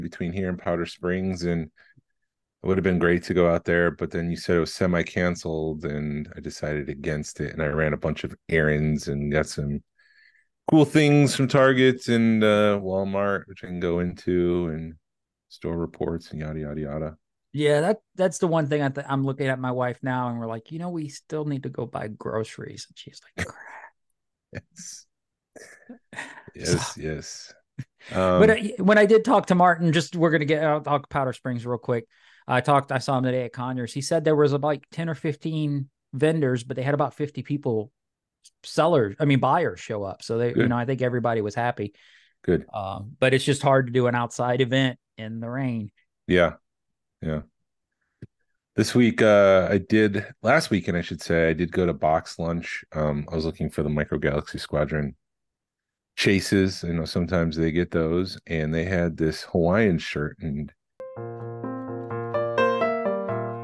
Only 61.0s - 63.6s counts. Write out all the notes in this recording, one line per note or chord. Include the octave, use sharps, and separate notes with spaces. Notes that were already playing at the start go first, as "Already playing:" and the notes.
Already playing: C5
A#2
A#2
C4
A#2
A#2
A#2 D5
A#3 C5
A#3 E5
G3 D5
A#2 E5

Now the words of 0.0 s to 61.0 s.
between here and Powder Springs, and it would have been great to go out there. But then you said it was semi canceled, and I decided against it. And I ran a bunch of errands and got some cool things from Target and uh, Walmart, which I can go into, and store reports and yada yada yada. Yeah, that that's the one thing I th- I'm looking at my wife now, and we're like, you know, we still need to go buy groceries, and she's like, crap. Yes, yes, yes. Um, but uh, when I did talk to Martin, just we're gonna get out talk Powder Springs real quick. I talked, I saw him today at Conyers. He said there was about ten or fifteen vendors, but they had about fifty people, sellers, I mean buyers, show up. So they, you know, I think everybody was happy. good. Um, but it's just hard to do an outside event in the rain. Yeah. Yeah. This week uh I did last weekend I should say I did go to BoxLunch. Um I was looking for the Micro Galaxy Squadron chases. You know, sometimes they get those and they had this Hawaiian shirt and